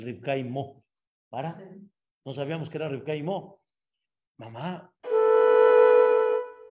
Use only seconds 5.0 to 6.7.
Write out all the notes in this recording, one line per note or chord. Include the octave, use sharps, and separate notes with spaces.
A4 B4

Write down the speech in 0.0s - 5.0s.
Ribka y Mo. Para, no sabíamos que era Ribka y Mo. Mamá,